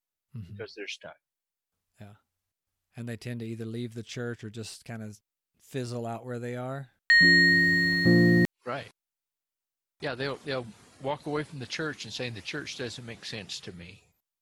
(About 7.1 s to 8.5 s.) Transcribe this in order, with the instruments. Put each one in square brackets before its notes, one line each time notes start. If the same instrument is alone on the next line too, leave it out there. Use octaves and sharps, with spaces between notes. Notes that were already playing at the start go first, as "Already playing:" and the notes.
Already playing: [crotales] A#6
[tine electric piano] F3 C#4 F4
A#2 F3 A#3 D4 F4